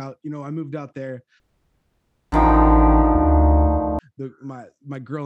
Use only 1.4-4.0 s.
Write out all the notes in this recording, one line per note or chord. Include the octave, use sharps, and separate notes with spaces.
A1 D3 D#3 F3
D2